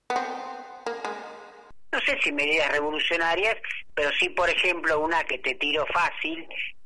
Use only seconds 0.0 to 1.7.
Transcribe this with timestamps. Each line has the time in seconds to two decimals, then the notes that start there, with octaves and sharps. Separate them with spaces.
0.10 B3
0.16 C4
0.86 A#3
1.05 G#3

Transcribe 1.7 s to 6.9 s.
no sé si medidas revolucionarias, pero sí, por ejemplo, una que te tiro fácil,